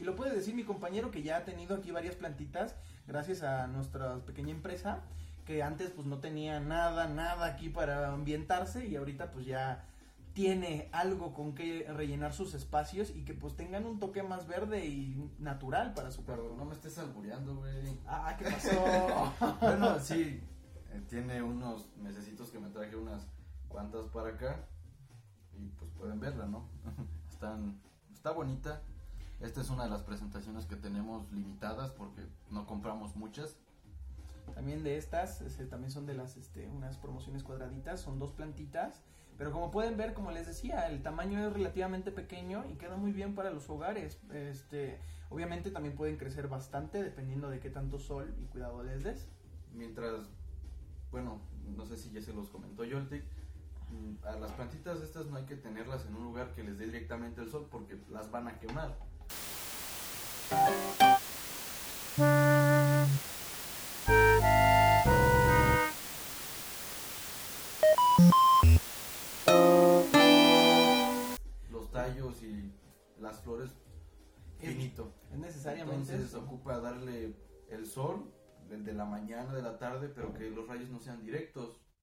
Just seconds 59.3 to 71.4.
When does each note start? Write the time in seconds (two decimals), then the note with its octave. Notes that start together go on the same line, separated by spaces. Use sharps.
60.51 C#3 E3 G4
60.67 G3 F4 C#5
61.00 B2 G3 C4 G5 D6
62.18 C#3 D4
64.08 G#1 A4 G5 A#5
64.41 E5 F5 A5
65.05 D1 C2 B4 A#5
65.46 D#4
67.83 D#5
67.98 B5
68.19 F3
68.32 C6
68.63 E2
69.48 F3 C#4 E4 D#5
70.14 E3 B3 D4 B4 G5 G#5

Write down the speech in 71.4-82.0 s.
Los tallos y las flores finito. Es necesariamente Entonces ocupa darle el sol el de la mañana, de la tarde, pero que los rayos no sean directos